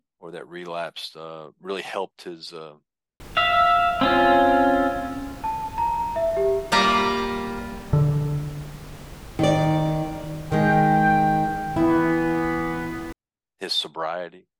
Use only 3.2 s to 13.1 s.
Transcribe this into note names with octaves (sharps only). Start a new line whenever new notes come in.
E5 F5
C4 C#4 F4
A5
A#5
E5
G4
G3 A#3 F4 G4 F5 A#5
D3
D#3 D5
D#3 G#3 G5
E3 B3 E4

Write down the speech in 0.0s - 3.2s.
or that relapse uh, really helped his uh,